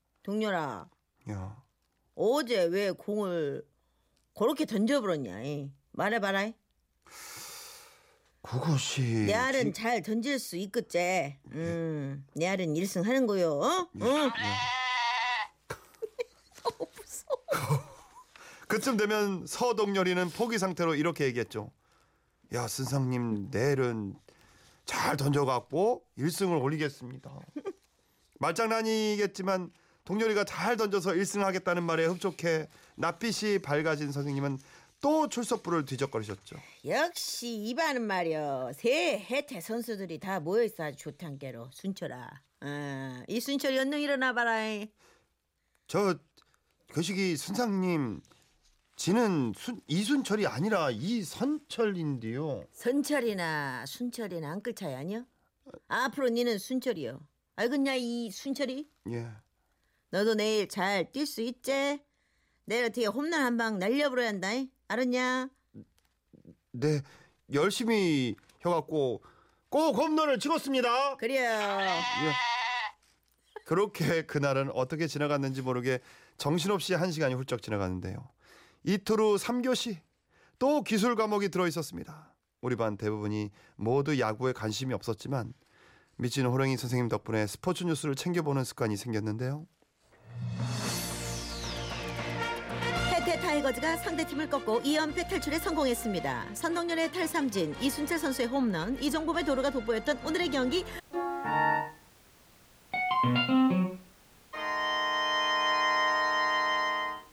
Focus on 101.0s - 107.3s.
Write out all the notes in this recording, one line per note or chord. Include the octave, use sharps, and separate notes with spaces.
C#4 F4
D2 D#3 A5 A#5
F#5
C6
B2
F5
C4
F#3
D#3 A3 F#4 D#5 C6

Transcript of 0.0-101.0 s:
동렬아 야. 어제 왜 공을 그렇게 던져버렸냐? 이? 말해봐라. 이. 그것이 내 알은 지- 잘 던질 수 있겠지. 음, 내 알은 1승 하는 거요. 어? 응. 그쯤 되면 서동열이는 포기 상태로 이렇게 얘기했죠. 야 선생님 내일은 잘 던져갖고 1승을 올리겠습니다. 말장난이겠지만 동열이가 잘 던져서 1승 하겠다는 말에 흡족해 낯빛이 밝아진 선생님은 또 출석부를 뒤적거리셨죠. 역시 이반은 말이여 새 해태 선수들이 다 모여있어 아주 좋단 게로 순철아 아, 이 순철이 얼른 일어나 봐라 저 교식이 선생님 지는 순, 이순철이 아니라 이선철인데요. 선철이나 순철이나 한끗 차이 아니여? 앞으로 니는 순철이여 알겠냐 이 순철이? 예. 너도 내일 잘 뛸 수 있지? 내일 어떻게 홈런 한 방 날려버려야 한다 이? 알았냐? 네 열심히 해갖고 꼭 홈런을 찍었습니다. 그래 예. 그렇게 그날은 어떻게 지나갔는지 모르게 정신없이 한 시간이 훌쩍 지나갔는데요. 이틀 후 3교시 또 기술 과목이 들어 있었습니다. 우리 반 대부분이 모두 야구에 관심이 없었지만 미친 호랭이 선생님 덕분에 스포츠 뉴스를 챙겨보는 습관이 생겼는데요. 해태 타이거즈가 상대팀을 꺾고 2연패 탈출에 성공했습니다. 선동열의 탈삼진, 이순철 선수의 홈런, 이종범의 도루가 돋보였던 오늘의 경기